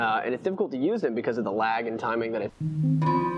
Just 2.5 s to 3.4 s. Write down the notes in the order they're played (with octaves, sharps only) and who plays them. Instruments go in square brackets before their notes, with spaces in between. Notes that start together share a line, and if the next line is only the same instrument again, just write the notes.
[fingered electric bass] D#3
C4
[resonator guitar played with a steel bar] E3
[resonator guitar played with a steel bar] F3 [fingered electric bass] C4